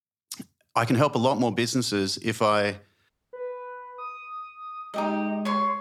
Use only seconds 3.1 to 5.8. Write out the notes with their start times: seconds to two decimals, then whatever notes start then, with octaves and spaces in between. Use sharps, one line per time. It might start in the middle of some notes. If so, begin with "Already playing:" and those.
3.33 B4
3.98 D#6
4.94 G#3 D#4 G4 D#5
5.45 C#5 C6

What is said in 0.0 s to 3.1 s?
I can help a lot more businesses if I